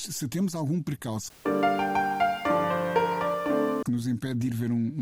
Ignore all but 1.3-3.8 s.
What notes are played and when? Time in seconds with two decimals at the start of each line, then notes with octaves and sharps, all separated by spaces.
1.45 D3 G3 A#3 D5
1.63 F5
1.79 G5
1.95 G5
2.20 F5
2.45 G2 D3 F3 D5
2.70 C5
2.96 A#4
3.21 D5
3.46 D3 A3 C4 D5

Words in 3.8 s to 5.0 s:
que nos impede de ir ver um,